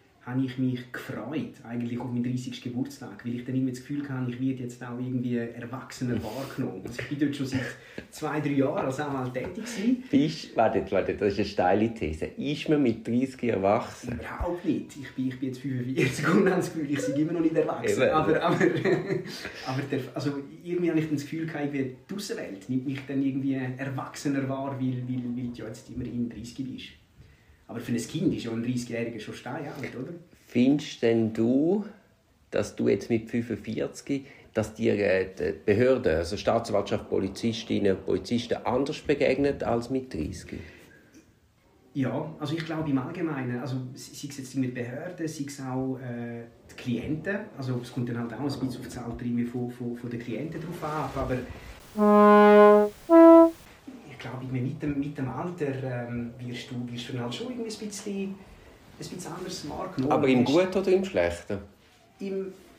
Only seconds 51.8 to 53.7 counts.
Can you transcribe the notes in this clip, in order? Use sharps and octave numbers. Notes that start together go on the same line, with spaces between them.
G#3
E4